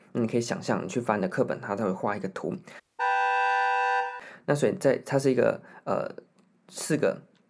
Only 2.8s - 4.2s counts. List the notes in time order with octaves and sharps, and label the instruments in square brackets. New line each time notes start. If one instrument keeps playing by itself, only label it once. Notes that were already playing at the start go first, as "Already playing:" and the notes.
[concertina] B4 G5 A5 A#5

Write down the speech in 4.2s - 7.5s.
那所以在它是一个呃四个